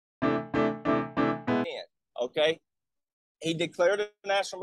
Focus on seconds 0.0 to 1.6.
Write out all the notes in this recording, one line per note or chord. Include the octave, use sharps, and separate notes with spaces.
C3 E3 A3 D4
C3 E3 A3 D4
C3 E3 A3 D4
C3 E3 A3 D4
B2 G#3 B3 E4